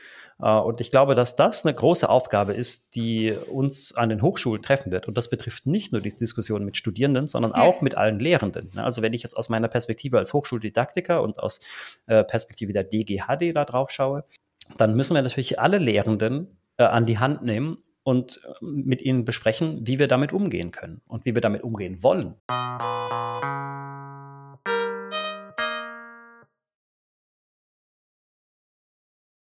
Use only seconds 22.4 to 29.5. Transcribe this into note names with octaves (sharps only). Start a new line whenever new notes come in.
B2 D#5
A#2 B4
A#2
C#3
G3 A#4
D#5
A#3 D#5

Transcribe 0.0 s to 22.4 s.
Äh, und ich glaube, dass das eine große Aufgabe ist, die uns an den Hochschulen treffen wird. Und das betrifft nicht nur die Diskussion mit Studierenden, sondern auch mit allen Lehrenden. Ne? Also wenn ich jetzt aus meiner Perspektive als Hochschuldidaktiker und aus äh, Perspektive der DGHD da drauf schaue, dann müssen wir natürlich alle Lehrenden äh, an die Hand nehmen und mit ihnen besprechen, wie wir damit umgehen können und wie wir damit umgehen wollen.